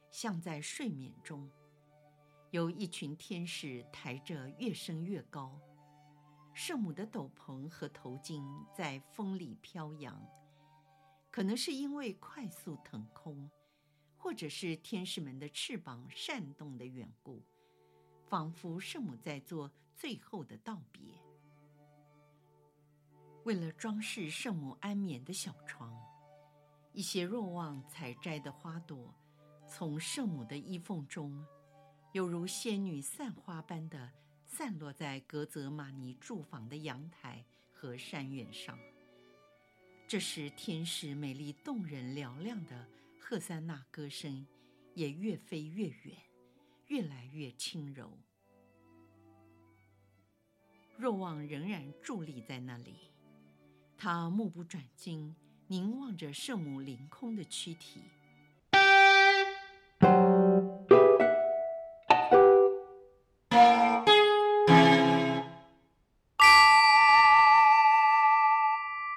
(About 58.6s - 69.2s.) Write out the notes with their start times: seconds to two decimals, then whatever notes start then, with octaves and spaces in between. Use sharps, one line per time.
58.74 G4 G5
60.02 F#3 G3 C5
60.91 G4 G#4 B4 E5
61.20 E5 F#5
62.10 D#5 F#5 A5
62.31 G4 B4 F#5
63.51 A2 A#3
64.07 G#4
64.67 C3 E3
66.40 A5 D6 B6 D7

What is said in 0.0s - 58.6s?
像在睡眠中。有一群天使抬着，越升越高。圣母的斗篷和头巾在风里飘扬，可能是因为快速腾空，或者是天使们的翅膀扇动的缘故，仿佛圣母在做最后的道别。为了装饰圣母安眠的小床，一些若望采摘的花朵，从圣母的衣缝中，犹如仙女散花般的。散落在格泽玛尼住房的阳台和山院上。这时，天使美丽动人、嘹亮的赫塞纳歌声也越飞越远，越来越轻柔。若望仍然伫立在那里，他目不转睛凝望着圣母凌空的躯体，